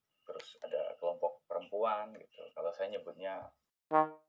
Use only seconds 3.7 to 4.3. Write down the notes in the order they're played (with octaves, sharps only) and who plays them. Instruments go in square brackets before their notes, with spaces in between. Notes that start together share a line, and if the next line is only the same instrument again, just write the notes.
[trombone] D#3